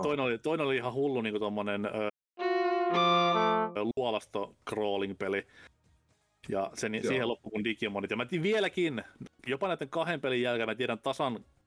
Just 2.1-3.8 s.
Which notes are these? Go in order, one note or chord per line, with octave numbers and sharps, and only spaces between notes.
F4 F#4
F3 D6
A3